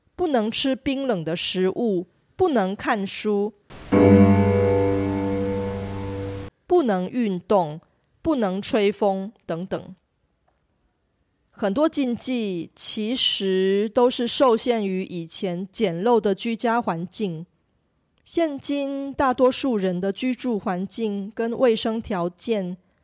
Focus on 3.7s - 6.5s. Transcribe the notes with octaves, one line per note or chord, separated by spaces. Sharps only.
G2 G#3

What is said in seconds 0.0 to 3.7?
不能吃冰冷的食物，不能看书，